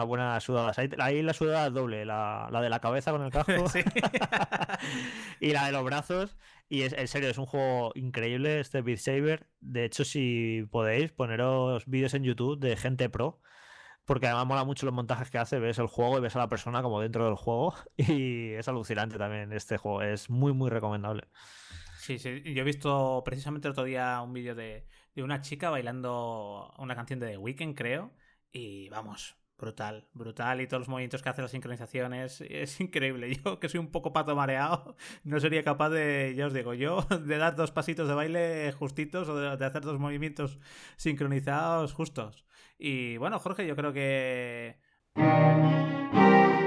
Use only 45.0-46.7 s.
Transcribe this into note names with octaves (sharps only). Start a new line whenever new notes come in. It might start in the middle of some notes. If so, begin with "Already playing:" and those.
B2 D#3 D4
C#4
E3 G3 C4 C#4 G4 A#4